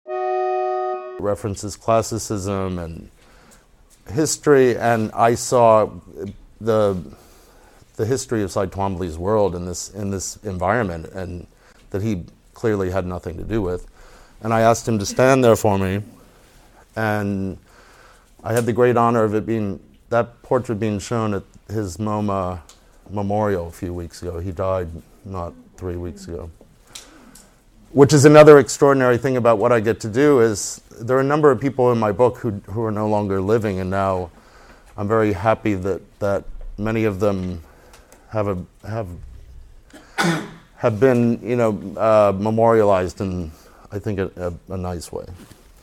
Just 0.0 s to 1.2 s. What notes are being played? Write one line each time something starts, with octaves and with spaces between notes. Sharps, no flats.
F#4 D#5